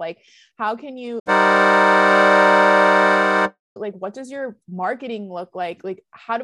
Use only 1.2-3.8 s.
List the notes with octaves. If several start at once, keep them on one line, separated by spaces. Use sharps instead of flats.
G3 D#4 A#4 C5 D5 F#5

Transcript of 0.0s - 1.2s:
Like how can you